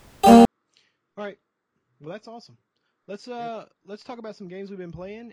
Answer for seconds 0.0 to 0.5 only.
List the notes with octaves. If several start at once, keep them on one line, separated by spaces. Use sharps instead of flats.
G3 A#3 G4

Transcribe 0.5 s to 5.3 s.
All right. Well, that's awesome. Let's uh let's talk about some games we've been playing.